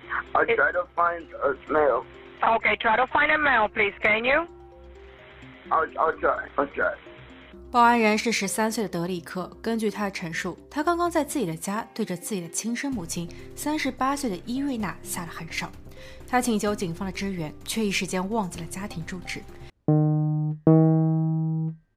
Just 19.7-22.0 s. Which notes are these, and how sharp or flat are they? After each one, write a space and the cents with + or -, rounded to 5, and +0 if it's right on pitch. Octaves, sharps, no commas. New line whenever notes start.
D#3 -35
D#3 +45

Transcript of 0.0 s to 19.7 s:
I'll It- try to find a mail. Okay, try to find a mail, please. Can you? I'll, I'll try. I'll try. 报案人是十三岁的德里克。根据他的陈述，他刚刚在自己的家对着自己的亲生母亲三十八岁的伊瑞娜下了狠手。他请求警方的支援，却一时间忘记了家庭住址。